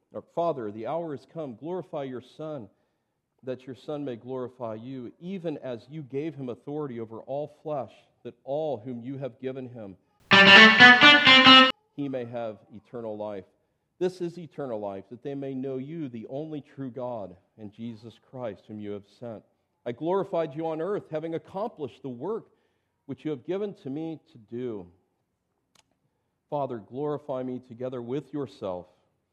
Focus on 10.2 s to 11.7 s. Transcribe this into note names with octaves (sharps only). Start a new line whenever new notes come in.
G3
G3
A3
B3
D4
C4
C4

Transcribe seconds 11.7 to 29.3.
he may have eternal life. This is eternal life, that they may know you, the only true God, and Jesus Christ, whom you have sent. I glorified you on earth, having accomplished the work which you have given to me to do. Father, glorify me together with yourself.